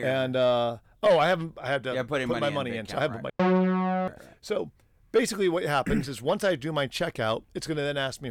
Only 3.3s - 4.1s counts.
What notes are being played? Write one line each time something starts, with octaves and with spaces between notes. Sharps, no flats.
F#3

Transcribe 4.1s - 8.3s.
right, right. So basically, what happens is once I do my checkout, it's going to then ask me